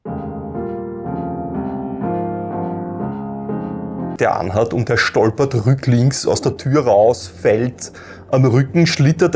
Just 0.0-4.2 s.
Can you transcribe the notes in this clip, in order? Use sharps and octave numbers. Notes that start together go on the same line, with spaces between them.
F1 D#2 C#3 G#3
A#2 G3 A#3 F4
F1 D#2 C#3 F3 C4
C#2 C3 G3
G#2 F3 A#3 F4
G#1 G2 F3
C#2 C#3 G#3
F1 F2 C#3 G#3 D#4
C3 F3 C4 D#4